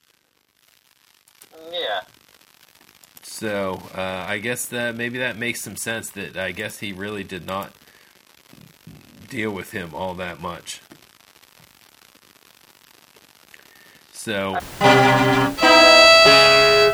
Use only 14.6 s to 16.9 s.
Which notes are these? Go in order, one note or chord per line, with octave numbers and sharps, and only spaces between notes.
B2 G3
B3 D#4 E4 E5
C#3 G#3 G#4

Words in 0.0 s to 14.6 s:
Yeah. So uh, I guess that maybe that makes some sense. That I guess he really did not deal with him all that much. So I